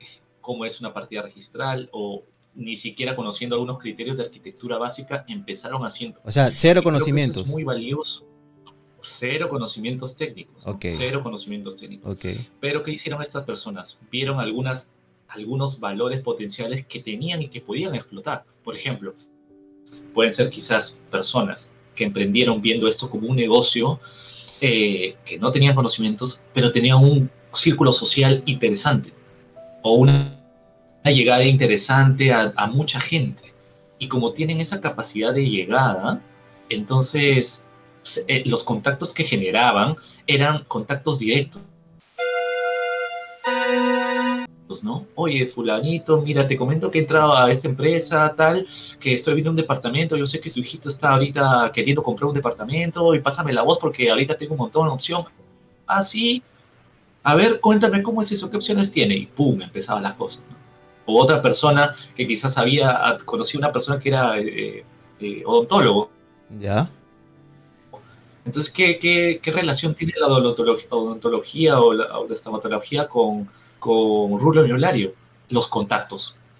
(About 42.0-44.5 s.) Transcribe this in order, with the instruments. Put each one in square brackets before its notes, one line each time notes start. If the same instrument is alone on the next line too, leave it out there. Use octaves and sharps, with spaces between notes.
[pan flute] B4 [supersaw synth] F5
[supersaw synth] B3 B4 A#5 [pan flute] C5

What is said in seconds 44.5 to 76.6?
¿No? Oye, fulanito, mira, te comento que he entrado a esta empresa, tal, que estoy viendo un departamento, yo sé que tu hijito está ahorita queriendo comprar un departamento y pásame la voz porque ahorita tengo un montón de opción. Ah, sí, a ver, cuéntame cómo es eso, qué opciones tiene. Y pum, empezaban las cosas. ¿no? o otra persona que quizás había conocido una persona que era eh, eh, odontólogo. Ya. Entonces, ¿qué, qué, qué relación tiene la odontología, o la, o la estomatología con, con rubro miolario? Los contactos,